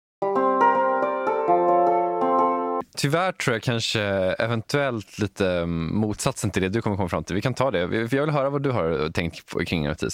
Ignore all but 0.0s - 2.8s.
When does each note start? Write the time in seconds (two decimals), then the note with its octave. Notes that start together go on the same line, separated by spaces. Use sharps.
0.22 G3
0.35 C4
0.61 A#4
0.75 C4
1.02 D5
1.27 A4
1.48 F3
1.68 C#5
1.87 A4
2.21 C4
2.39 A4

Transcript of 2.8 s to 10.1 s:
tyvärr tror jag kanske eventuellt lite mm, motsatsen till det du kommer komma fram till. Vi kan ta det. Jag vill höra vad du har tänkt på kring NFTs.